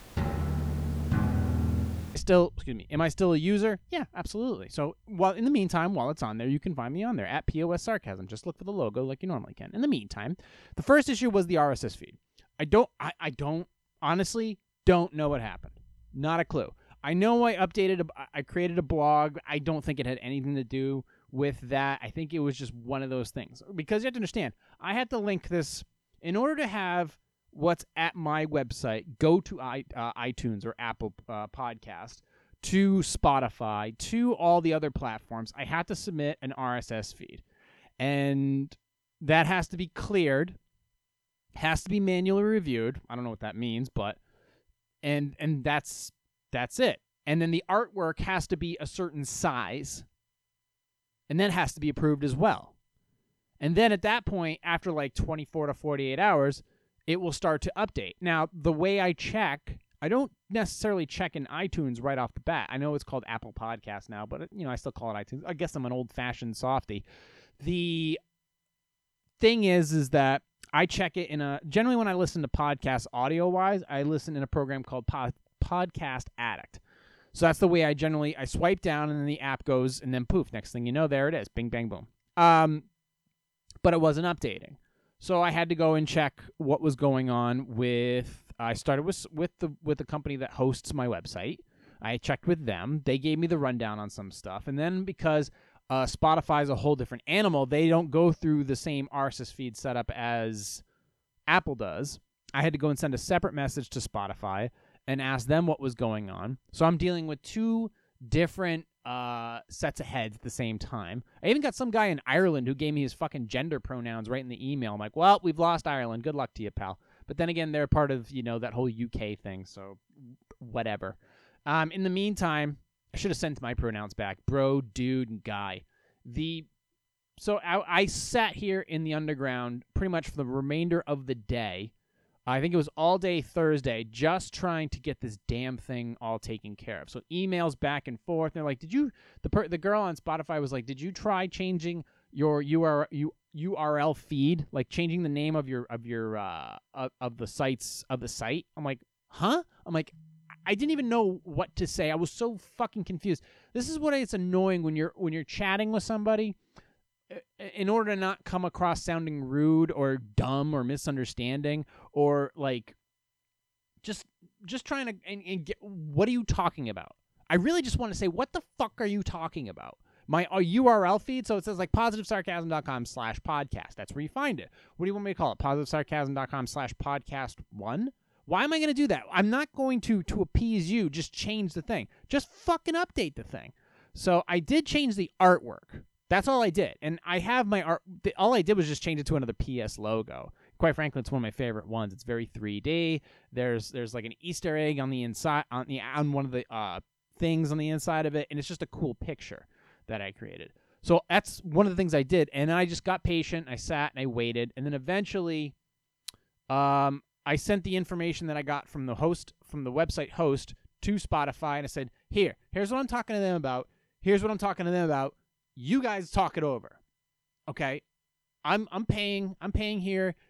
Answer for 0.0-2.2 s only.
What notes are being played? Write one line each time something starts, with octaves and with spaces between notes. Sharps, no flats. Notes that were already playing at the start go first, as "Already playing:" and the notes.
D#2 D3 F#3
E2 G#2 B2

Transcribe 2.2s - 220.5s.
still excuse me, am I still a user? Yeah, absolutely. So while in the meantime, while it's on there, you can find me on there at POS Sarcasm. Just look for the logo like you normally can. In the meantime, the first issue was the RSS feed. I don't I, I don't honestly don't know what happened. Not a clue. I know I updated a, I created a blog. I don't think it had anything to do with that. I think it was just one of those things. Because you have to understand, I had to link this in order to have what's at my website go to I, uh, iTunes or Apple uh, Podcast to Spotify to all the other platforms. I have to submit an RSS feed, and that has to be cleared. Has to be manually reviewed. I don't know what that means, but and and that's that's it. And then the artwork has to be a certain size, and that has to be approved as well. And then at that point, after like 24 to 48 hours, it will start to update. Now, the way I check, I don't necessarily check in iTunes right off the bat. I know it's called Apple Podcast now, but you know, I still call it iTunes. I guess I'm an old-fashioned softy. The thing is is that I check it in a generally when I listen to podcasts audio wise, I listen in a program called Pod, Podcast Addict. So that's the way I generally I swipe down and then the app goes and then poof, next thing you know, there it is. Bing bang boom. Um but it wasn't updating. So I had to go and check what was going on with I started with with the with the company that hosts my website. I checked with them. They gave me the rundown on some stuff. And then because uh, Spotify is a whole different animal. They don't go through the same RSS feed setup as Apple does. I had to go and send a separate message to Spotify and ask them what was going on. So I'm dealing with two different uh, sets of heads at the same time. I even got some guy in Ireland who gave me his fucking gender pronouns right in the email. I'm like, well, we've lost Ireland. Good luck to you, pal. But then again, they're part of you know that whole UK thing, so whatever. Um, in the meantime, I should have sent my pronouns back, bro, dude, and guy. The so I, I sat here in the underground pretty much for the remainder of the day. I think it was all day Thursday, just trying to get this damn thing all taken care of. So emails back and forth. They're like, "Did you?" The per, the girl on Spotify was like, "Did you try changing your URL URL feed, like changing the name of your of your uh of, of the sites of the site?" I'm like, "Huh?" I'm like, I didn't even know what to say. I was so fucking confused. This is what it's annoying when you're when you're chatting with somebody in order to not come across sounding rude or dumb or misunderstanding or like just just trying to and, and get what are you talking about? I really just want to say what the fuck are you talking about? My uh, URL feed, so it says like positivesarcasm.com slash podcast. That's where you find it. What do you want me to call it? Positivesarcasm.com slash podcast one? Why am I going to do that? I'm not going to to appease you. Just change the thing. Just fucking update the thing. So I did change the artwork. That's all I did, and I have my art. All I did was just change it to another PS logo. Quite frankly, it's one of my favorite ones. It's very 3D. There's there's like an Easter egg on the inside on the on one of the uh, things on the inside of it, and it's just a cool picture that I created. So that's one of the things I did, and I just got patient. I sat and I waited, and then eventually, um, I sent the information that I got from the host from the website host to Spotify and I said, "Here, here's what I'm talking to them about. Here's what I'm talking to them about. You guys talk it over." Okay? I'm I'm paying I'm paying here